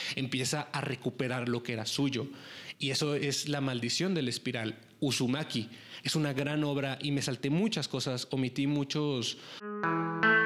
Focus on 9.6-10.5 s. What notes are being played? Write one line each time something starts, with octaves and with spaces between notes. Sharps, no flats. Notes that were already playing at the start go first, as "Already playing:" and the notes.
Already playing: G#3
E3
A3